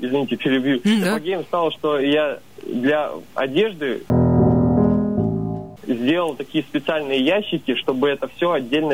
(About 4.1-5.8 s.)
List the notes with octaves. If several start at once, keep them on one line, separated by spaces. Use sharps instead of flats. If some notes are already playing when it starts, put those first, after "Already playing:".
Already playing: E1 B2
A1
G#3
A1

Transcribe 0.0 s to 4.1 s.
извините, перебью. Эпогеем стало, что я для одежды